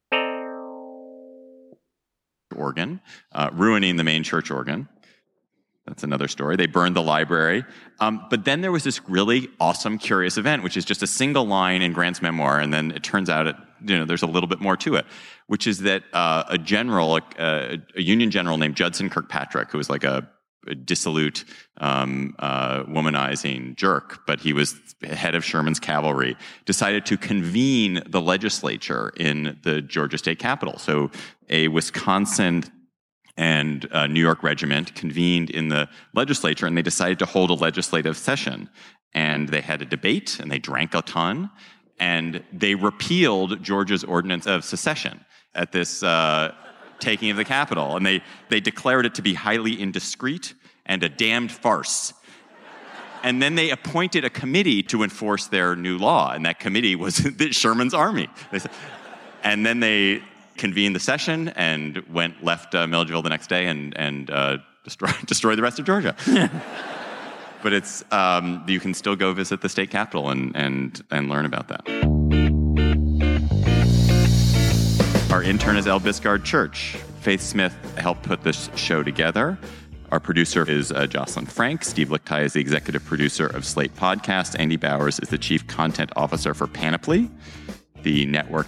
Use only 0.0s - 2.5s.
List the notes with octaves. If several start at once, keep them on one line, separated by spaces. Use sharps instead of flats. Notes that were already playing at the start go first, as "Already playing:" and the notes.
C4 A4 D5 D#5 A#5